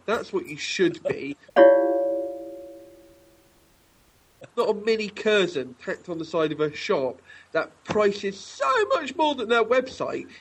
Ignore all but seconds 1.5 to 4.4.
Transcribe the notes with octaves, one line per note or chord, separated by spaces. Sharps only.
E4 F4 G4 C#5 D5 F5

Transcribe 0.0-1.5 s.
That's what you should be.